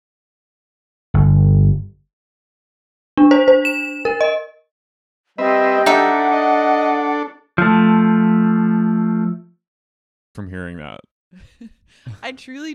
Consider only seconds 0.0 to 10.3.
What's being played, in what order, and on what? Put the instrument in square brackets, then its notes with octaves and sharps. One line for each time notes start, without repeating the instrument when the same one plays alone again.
[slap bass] G1
[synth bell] D4
C5
C5
E7
A#4
D#5
[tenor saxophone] G3 [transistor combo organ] C4 B4 E5 [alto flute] D#5
[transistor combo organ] D4 A4 [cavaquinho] D#4 E5 [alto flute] F#5
[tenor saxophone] D#5
[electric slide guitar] F3 A3